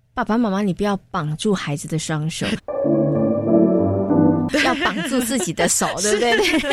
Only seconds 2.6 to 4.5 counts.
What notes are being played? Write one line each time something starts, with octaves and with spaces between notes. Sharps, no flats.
D5
C#5
D3 A3 C#4 E4
C#5
A2 D5
F#3 A3 E4
G2
E3 B3 D4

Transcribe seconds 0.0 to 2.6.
爸爸妈妈，你不要绑住孩子的双手，